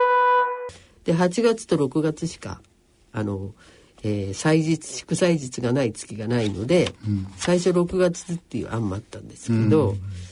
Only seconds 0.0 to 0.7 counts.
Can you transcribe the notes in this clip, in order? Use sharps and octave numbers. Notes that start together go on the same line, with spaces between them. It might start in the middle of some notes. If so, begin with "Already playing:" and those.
Already playing: B4